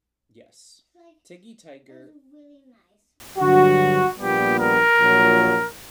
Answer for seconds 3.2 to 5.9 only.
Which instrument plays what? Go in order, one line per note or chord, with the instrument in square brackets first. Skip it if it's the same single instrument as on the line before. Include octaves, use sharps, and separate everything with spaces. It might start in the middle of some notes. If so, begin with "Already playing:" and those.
[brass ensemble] G2 D3 F#3 F#4
A#1 A#2 G3 B3 G4
A#4
A#1 A#2 F#3